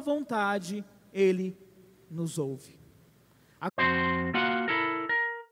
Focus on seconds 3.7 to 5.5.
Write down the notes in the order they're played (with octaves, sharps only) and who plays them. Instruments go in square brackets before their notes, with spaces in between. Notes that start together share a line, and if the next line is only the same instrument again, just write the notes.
[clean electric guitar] F2 C4 F#4 C5
A#3 F4 F#4 F5 F#5
E4 A4 A#4
A#4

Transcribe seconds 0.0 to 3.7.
vontade, Ele nos ouve. A